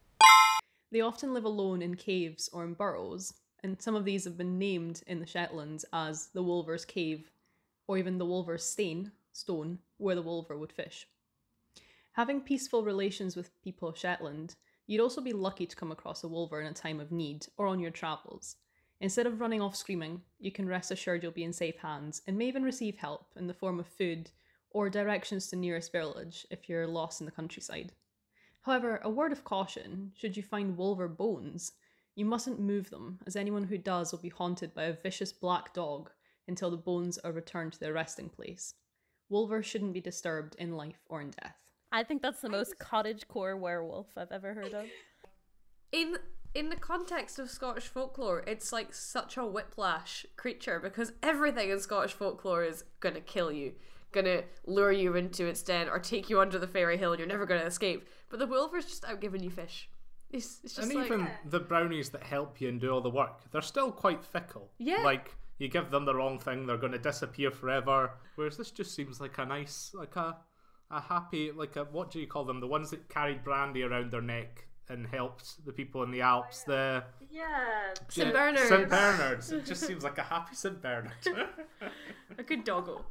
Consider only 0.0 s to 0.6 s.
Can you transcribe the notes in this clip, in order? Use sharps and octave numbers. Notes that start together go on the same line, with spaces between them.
A5 C6 E6 C7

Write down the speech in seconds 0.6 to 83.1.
They often live alone in caves or in burrows, and some of these have been named in the Shetlands as the Wolver's Cave or even the Wolver's Stane, stone, where the wolver would fish. Having peaceful relations with people of Shetland You'd also be lucky to come across a wolver in a time of need or on your travels. Instead of running off screaming, you can rest assured you'll be in safe hands and may even receive help in the form of food or directions to nearest village if you're lost in the countryside. However, a word of caution should you find wolver bones, you mustn't move them, as anyone who does will be haunted by a vicious black dog until the bones are returned to their resting place. Wolver shouldn't be disturbed in life or in death. I think that's the most cottage core werewolf I've ever heard of. In in the context of Scottish folklore, it's like such a whiplash creature because everything in Scottish folklore is gonna kill you, gonna lure you into its den, or take you under the fairy hill and you're never gonna escape. But the wolver's just out giving you fish. It's, it's just and like, even the brownies that help you and do all the work, they're still quite fickle. Yeah. Like you give them the wrong thing, they're going to disappear forever. Whereas this just seems like a nice, like a a happy like a what do you call them? The ones that carried brandy around their neck and helped the people in the Alps. The Yeah. St. Yeah, Bernards. St. Bernards. It just seems like a happy St. Bernard. a good doggo.